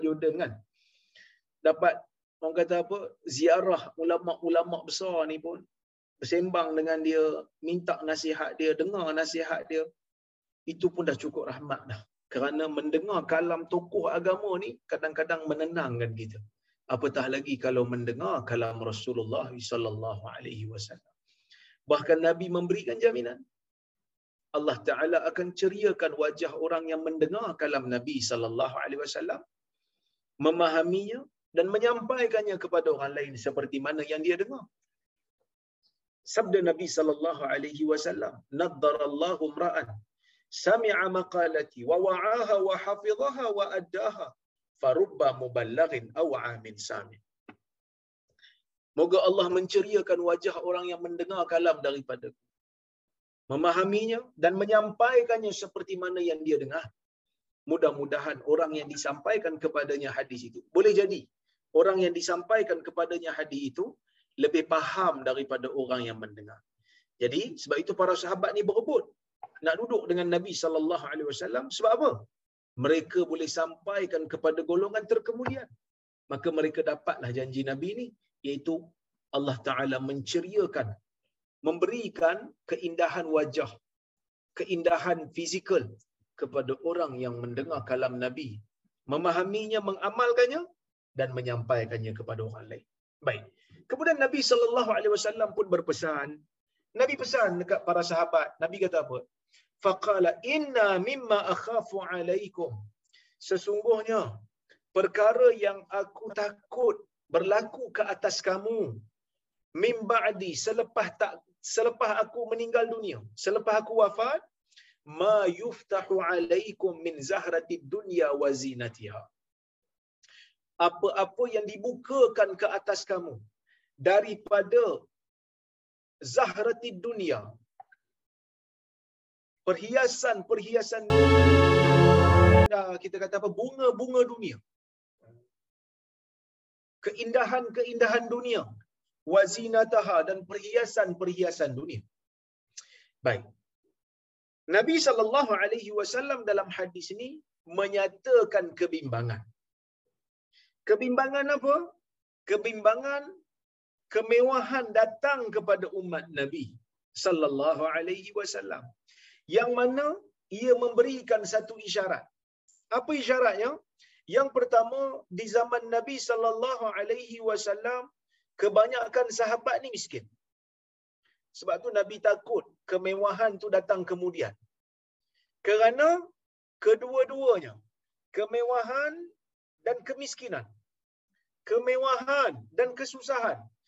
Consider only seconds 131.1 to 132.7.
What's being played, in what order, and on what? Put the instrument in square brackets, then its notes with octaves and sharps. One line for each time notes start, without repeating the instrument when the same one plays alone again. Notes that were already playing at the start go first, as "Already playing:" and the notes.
Already playing: [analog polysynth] F2 C#3 A4 C#5
F2
F3
G#2